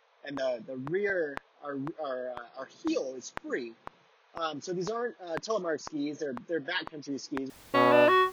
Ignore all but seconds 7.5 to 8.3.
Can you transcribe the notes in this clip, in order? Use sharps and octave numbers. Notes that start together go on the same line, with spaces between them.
B2 C#4
D4
F#4